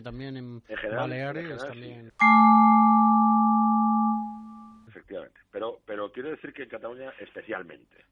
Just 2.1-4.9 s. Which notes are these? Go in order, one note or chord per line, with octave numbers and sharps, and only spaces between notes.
A3 G#5 D6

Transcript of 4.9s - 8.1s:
efectivamente. Pero pero quiero decir que en Cataluña especialmente.